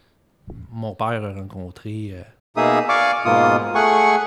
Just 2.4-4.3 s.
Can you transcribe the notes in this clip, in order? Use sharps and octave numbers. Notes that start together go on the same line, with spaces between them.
B2 A#3 D#4 G#4 E5 D#6
D5 F5 G#5 C#6 D6
G#2 B2 A#3 F4 D#6
A3 G#4 F#5 G#5 C#6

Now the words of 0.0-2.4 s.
Mon père a rencontré euh,